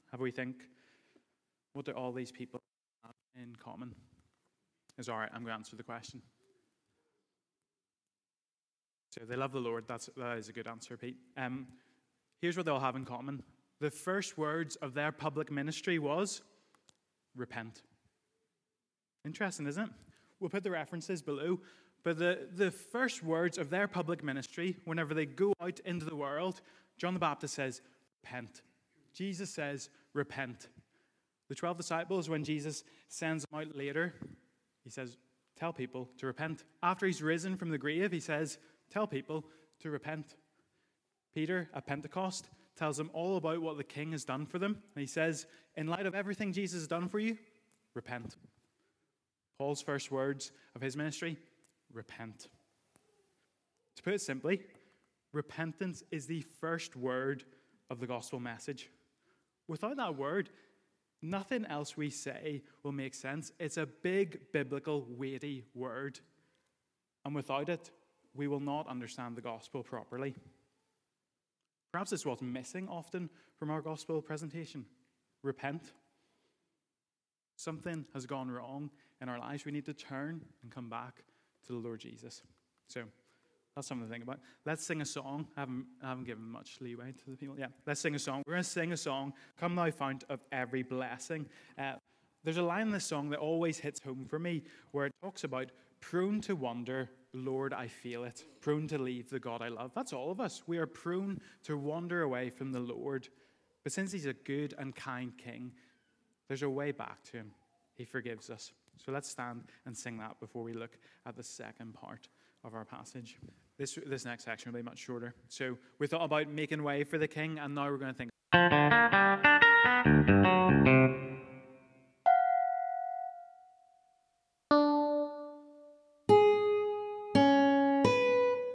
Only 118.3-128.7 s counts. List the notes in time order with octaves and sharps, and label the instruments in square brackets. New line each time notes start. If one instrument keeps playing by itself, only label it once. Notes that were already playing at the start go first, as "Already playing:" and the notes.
[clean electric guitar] F3
D3
A#3
G3
D4
A#4
B3
D2
G2
F#3
C#2
C3
[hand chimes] F5 F#5
[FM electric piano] D4
[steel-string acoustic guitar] G#4
C#4
B4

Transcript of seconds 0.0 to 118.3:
Have we think? What do all these people have in common? Is all right. I'm going to answer the question. So they love the Lord. That's that is a good answer, Pete. Um, here's what they all have in common. The first words of their public ministry was repent. Interesting, isn't it? We'll put the references below. But the, the first words of their public ministry, whenever they go out into the world, John the Baptist says, Repent. Jesus says, Repent. The 12 disciples, when Jesus sends them out later, he says, Tell people to repent. After he's risen from the grave, he says, Tell people to repent. Peter at Pentecost tells them all about what the king has done for them. And he says, In light of everything Jesus has done for you, repent. Paul's first words of his ministry repent. To put it simply, repentance is the first word of the gospel message. Without that word, nothing else we say will make sense. It's a big, biblical, weighty word. And without it, we will not understand the gospel properly. Perhaps it's what's missing often from our gospel presentation repent. Something has gone wrong in our lives. We need to turn and come back to the Lord Jesus. So that's something to think about. Let's sing a song. I haven't, I haven't given much leeway to the people. Yeah, let's sing a song. We're going to sing a song, Come Thou Fount of Every Blessing. Uh, there's a line in this song that always hits home for me where it talks about prone to wander, Lord, I feel it. Prone to leave the God I love. That's all of us. We are prone to wander away from the Lord. But since He's a good and kind King, there's a way back to Him. He forgives us. So let's stand and sing that before we look at the second part of our passage. This, this next section will be much shorter. So we thought about making way for the king, and now we're going to think